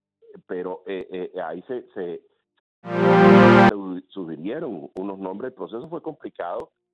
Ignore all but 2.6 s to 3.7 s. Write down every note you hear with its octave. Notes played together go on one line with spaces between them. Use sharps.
A#2 F3 G3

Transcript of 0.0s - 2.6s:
Pero eh, eh, ahí se, se,